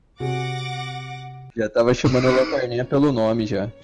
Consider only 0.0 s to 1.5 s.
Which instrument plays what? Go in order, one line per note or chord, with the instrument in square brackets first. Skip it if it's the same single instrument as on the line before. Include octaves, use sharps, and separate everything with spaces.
[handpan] C3 [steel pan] F#4 G#4 [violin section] F#5 D6 A#6